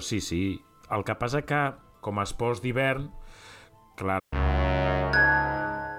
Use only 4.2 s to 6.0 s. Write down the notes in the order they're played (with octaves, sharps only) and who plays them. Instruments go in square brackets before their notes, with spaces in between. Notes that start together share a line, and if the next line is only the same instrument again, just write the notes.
[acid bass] C#2 [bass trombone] F#2
[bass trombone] G#2 [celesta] A5 F#6 [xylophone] G#6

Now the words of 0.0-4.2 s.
sí, sí. El que passa que, com a esports d'hivern, clar,